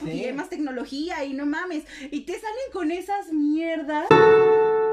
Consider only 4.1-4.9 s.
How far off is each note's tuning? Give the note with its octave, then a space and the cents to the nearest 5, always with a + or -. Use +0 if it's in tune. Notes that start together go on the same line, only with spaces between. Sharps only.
F#4 +0 A4 +0